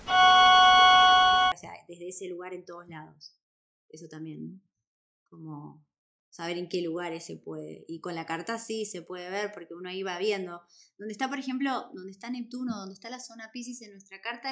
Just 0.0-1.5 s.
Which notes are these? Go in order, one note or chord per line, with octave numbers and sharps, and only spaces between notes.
F#5 C#6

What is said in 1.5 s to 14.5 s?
o sea, desde ese lugar en todos lados. Eso también, ¿no? Como saber en qué lugares se puede. Y con la carta sí se puede ver porque uno ahí va viendo. Donde está, por ejemplo, donde está Neptuno, donde está la zona Pisces en nuestra carta